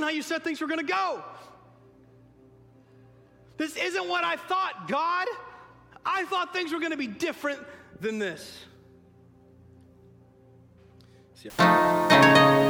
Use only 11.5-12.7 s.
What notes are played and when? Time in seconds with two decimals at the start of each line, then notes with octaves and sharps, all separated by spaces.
11.59 F3 A3 D#4
12.10 C#3 A3 D#4 D#5
12.22 C#5
12.35 D#5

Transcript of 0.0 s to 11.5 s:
how you said things were going to go. This isn't what I thought, God. I thought things were going to be different than this. See,